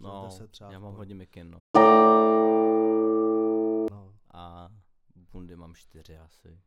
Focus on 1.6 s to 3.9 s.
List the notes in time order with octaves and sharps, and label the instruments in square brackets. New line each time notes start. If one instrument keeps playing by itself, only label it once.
[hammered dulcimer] A2 D5 G5 A#5